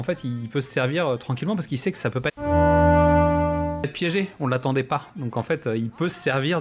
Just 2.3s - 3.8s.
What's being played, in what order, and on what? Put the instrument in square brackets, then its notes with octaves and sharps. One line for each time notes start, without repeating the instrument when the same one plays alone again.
[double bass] E2 D4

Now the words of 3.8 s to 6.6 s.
être piégé. On l'attendait pas. Donc en fait, euh, il peut se servir